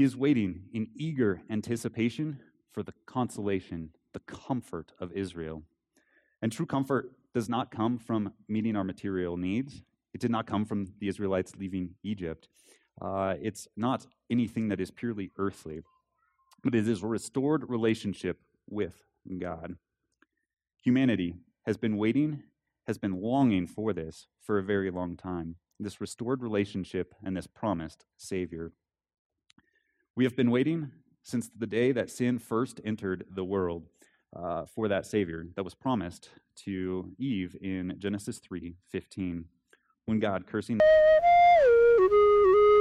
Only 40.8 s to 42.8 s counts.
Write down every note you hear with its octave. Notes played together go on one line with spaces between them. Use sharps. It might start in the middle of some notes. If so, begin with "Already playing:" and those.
Already playing: D#5
F5
A#4
F#4
G#4
F#4
G#4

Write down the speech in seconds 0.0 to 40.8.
is waiting in eager anticipation for the consolation, the comfort of Israel. And true comfort does not come from meeting our material needs. It did not come from the Israelites leaving Egypt. Uh, it's not anything that is purely earthly, but it is a restored relationship with God. Humanity has been waiting, has been longing for this for a very long time this restored relationship and this promised Savior. We have been waiting since the day that sin first entered the world uh, for that Savior that was promised to Eve in Genesis 3 15 when God, cursing